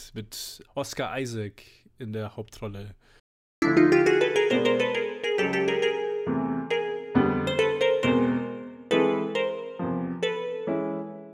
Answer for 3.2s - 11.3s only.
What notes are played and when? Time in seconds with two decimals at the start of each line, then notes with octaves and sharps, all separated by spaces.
3.62 D2 D3 F3 A3 D4 E4
3.77 D#4 F4
3.92 F4 G4
4.06 F#4 G#4
4.21 A4 B4
4.36 G#4 A#4
4.50 B2 G#3 B3 D4 A#4 C5
4.65 A#4 C5
4.80 A4 B4
4.95 G#4 A#4
5.24 G#4 A#4
5.38 C#2 C#3 F#3 G4 A4
5.53 G4 A4
5.68 G#4 A#4
5.82 G#4 A#4
6.26 E2 C3 E3 A3
6.70 G#4 A#4
7.15 F2 D3 G3 B3
7.47 C5
7.59 A4 B4
7.81 A#4 C5
8.03 E2 B2 G#3 C4 A#4 C5
8.91 E3 G#3 C4 E4 G#4 A4 B4
9.35 A#4 C5
9.79 E2 C3 F3
10.23 A4 B4
10.67 E3 G#3 C#4 E4